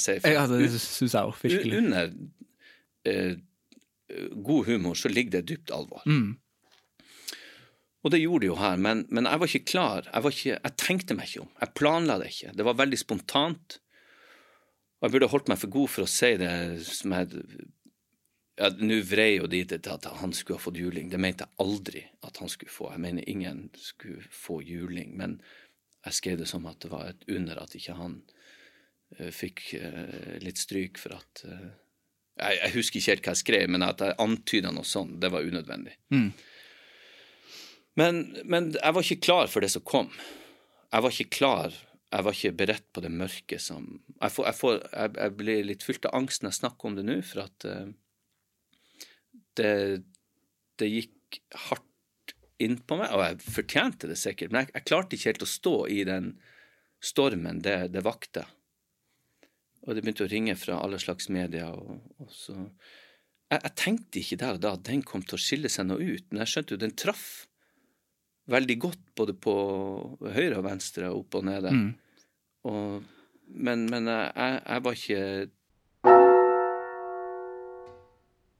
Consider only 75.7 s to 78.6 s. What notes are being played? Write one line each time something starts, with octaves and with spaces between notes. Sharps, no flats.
F#4 B4 F5 A5 A#5 E6